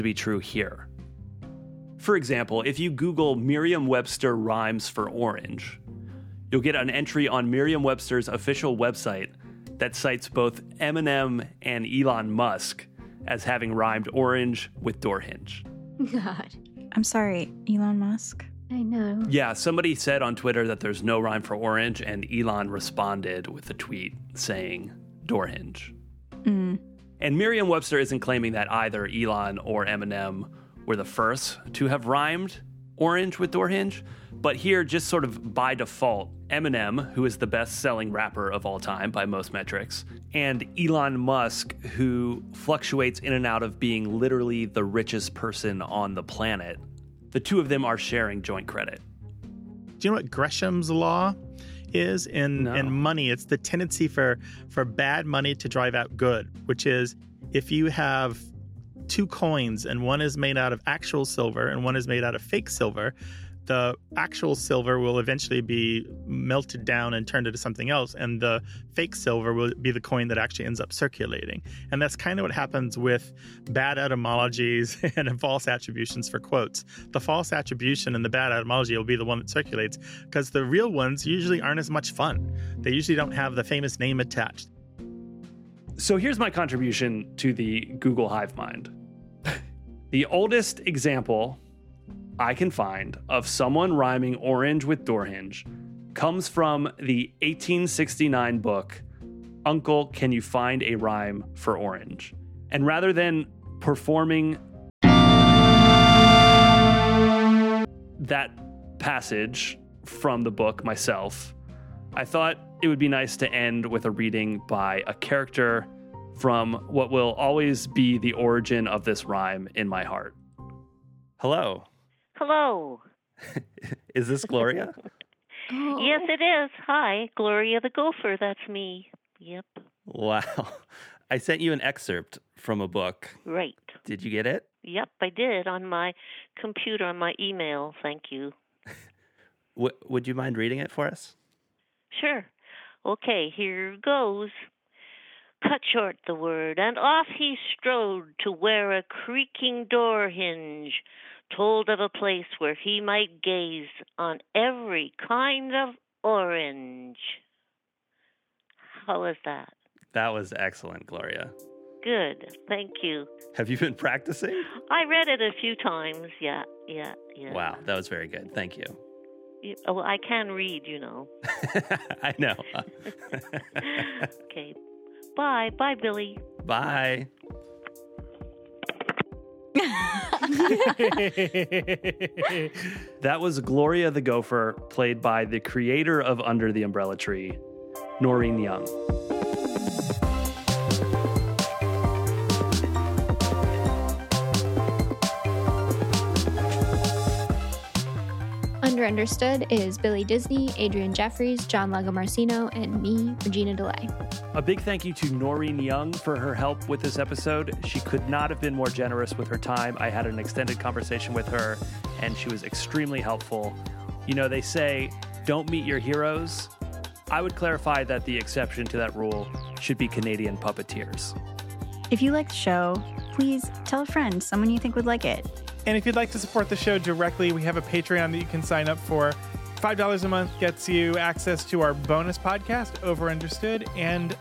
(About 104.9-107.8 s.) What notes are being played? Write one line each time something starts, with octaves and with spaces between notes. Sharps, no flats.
A1 B2 F3 A3 C#4 D#4 F5 D6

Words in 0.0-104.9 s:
be true here. For example, if you Google Merriam Webster rhymes for orange, you'll get an entry on Merriam Webster's official website that cites both Eminem and Elon Musk as having rhymed orange with door hinge. God. I'm sorry, Elon Musk. I know. Yeah, somebody said on Twitter that there's no rhyme for orange, and Elon responded with a tweet saying door hinge. Mm. And Merriam Webster isn't claiming that either Elon or Eminem were the first to have rhymed orange with door hinge, but here, just sort of by default, Eminem, who is the best selling rapper of all time by most metrics, and Elon Musk, who fluctuates in and out of being literally the richest person on the planet, the two of them are sharing joint credit. Do you know what Gresham's law is in in money? It's the tendency for for bad money to drive out good, which is if you have two coins and one is made out of actual silver and one is made out of fake silver, the actual silver will eventually be melted down and turned into something else, and the fake silver will be the coin that actually ends up circulating. And that's kind of what happens with bad etymologies and false attributions for quotes. The false attribution and the bad etymology will be the one that circulates because the real ones usually aren't as much fun. They usually don't have the famous name attached. So here's my contribution to the Google Hive Mind. the oldest example I can find of someone rhyming orange with door hinge comes from the 1869 book Uncle, Can You Find a Rhyme for Orange? And rather than performing